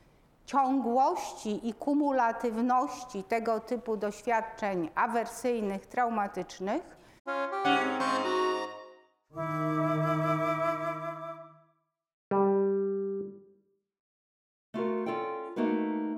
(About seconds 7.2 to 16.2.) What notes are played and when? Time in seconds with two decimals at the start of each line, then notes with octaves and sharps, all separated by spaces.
7.27 C#4 F4
7.52 G4
7.65 G#2 C#4 F#5
7.82 C4
8.00 G#2 C5 F5 C#6
8.25 F#4 A#5
9.35 D#3 E4 D6
12.31 G3
14.74 A3 F4 F#4 A#4
15.06 C#4 E4 F4 A4 D5 G5
15.56 A3 A#3 D#4 F#4 B4